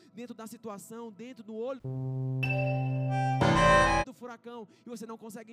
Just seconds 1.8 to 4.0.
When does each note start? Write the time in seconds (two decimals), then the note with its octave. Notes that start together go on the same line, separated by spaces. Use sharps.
1.84 C3
2.43 D3 G5 E7
3.08 G4
3.41 A1 G3 D4 F4
3.54 E1 C4 C5 D5 D#5 B5
3.86 G4 G#5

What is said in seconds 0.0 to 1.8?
dentro da situação, dentro do olho